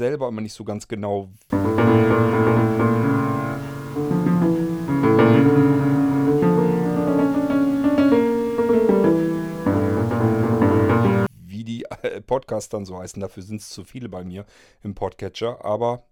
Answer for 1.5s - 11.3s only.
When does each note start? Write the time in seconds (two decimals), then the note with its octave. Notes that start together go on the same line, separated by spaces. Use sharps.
1.52 G2
1.64 A2
1.78 A#2
1.87 A2
2.10 A#2
2.33 A2
2.47 A#2
2.56 A2
2.79 A#2
3.03 C#3
3.95 D3
4.11 F3
4.26 F3
4.42 E3
4.88 C#3
5.03 A2
5.19 A#2
5.34 C#3
5.45 D3
5.56 C#3
5.80 C#3
5.96 C#3
6.11 C#3
6.27 D3
6.42 F3
6.58 A#3
6.85 D4
6.96 D4
7.08 C#4
7.19 C#4
7.34 D4
7.50 C#4
7.84 D4
7.98 C#4
8.12 A#3
8.58 A#3
8.69 A#3
8.73 A3
8.89 G3
9.04 E3
9.66 G2
9.74 A2
9.97 A#2
10.11 A#2
10.20 A2
10.43 A#2
10.52 A2
10.62 G2
10.70 A2
10.89 A#2
11.05 G3